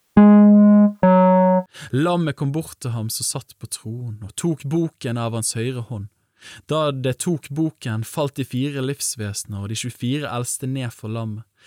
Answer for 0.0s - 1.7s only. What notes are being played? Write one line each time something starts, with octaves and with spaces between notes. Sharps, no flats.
G#3
F#3